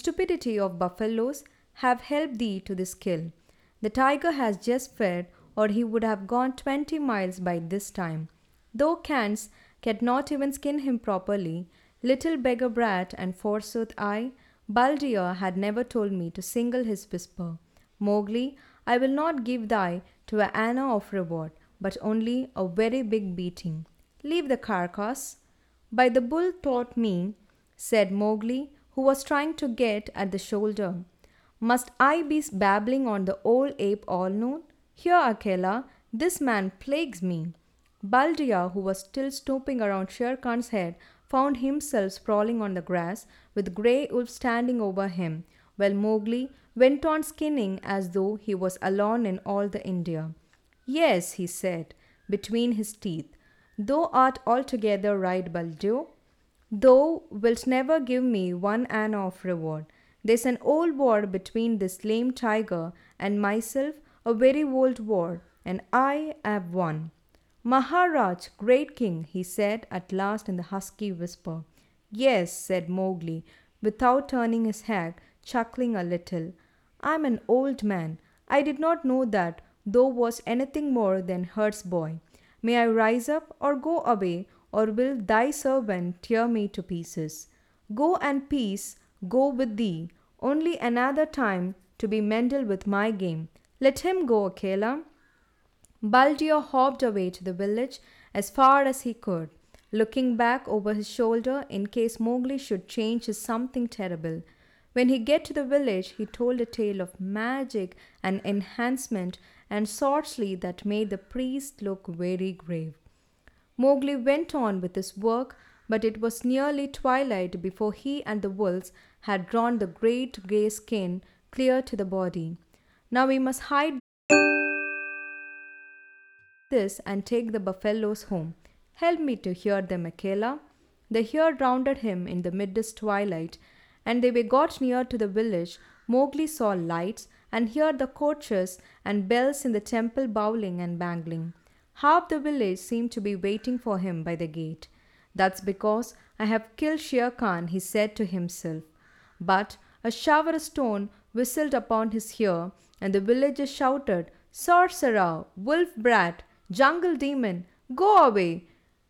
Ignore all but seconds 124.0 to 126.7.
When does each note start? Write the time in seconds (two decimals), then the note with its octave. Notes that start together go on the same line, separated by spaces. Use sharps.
124.30 D4 G4 G6 D#7 E7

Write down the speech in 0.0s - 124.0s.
stupidity of buffaloes have helped thee to this kill. The tiger has just fed, or he would have gone twenty miles by this time. Though Khans cannot even skin him properly, little beggar brat, and forsooth I, Buldeo, had never told me to single his whisper. Mowgli, I will not give thy to a anna of reward, but only a very big beating. Leave the carcass. By the bull taught me, said Mowgli, who was trying to get at the shoulder. Must I be babbling on the old ape all noon? Here, Akela, this man plagues me. Buldeo, who was still stooping around Shere Khan's head, found himself sprawling on the grass with Grey Wolf standing over him, while Mowgli went on skinning as though he was alone in all the India. Yes, he said, between his teeth, thou art altogether right, Buldeo. Thou wilt never give me one anna of reward. There's an old war between this lame tiger and myself, a very old war, and I have won. Maharaj, great king, he said at last in the husky whisper. Yes, said Mowgli, without turning his head, chuckling a little. I'm an old man. I did not know that thou was anything more than herd's boy. May I rise up or go away, or will thy servant tear me to pieces? Go and peace go with thee, only another time to be mended with my game. Let him go, Akela. Buldeo hopped away to the village as far as he could, looking back over his shoulder in case Mowgli should change his something terrible. When he get to the village, he told a tale of magic and enhancement and sorcery that made the priest look very grave. Mowgli went on with his work, but it was nearly twilight before he and the wolves had drawn the great grey skin clear to the body. Now we must hide